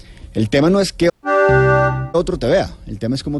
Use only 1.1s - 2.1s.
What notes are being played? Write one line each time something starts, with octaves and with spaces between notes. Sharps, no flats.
D4 G4
C2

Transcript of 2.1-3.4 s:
otro te vea, el tema es cómo